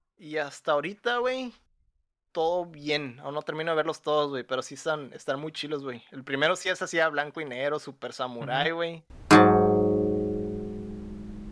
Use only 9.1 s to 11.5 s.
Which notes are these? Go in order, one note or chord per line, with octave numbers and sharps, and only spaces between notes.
G#2 F#3 A5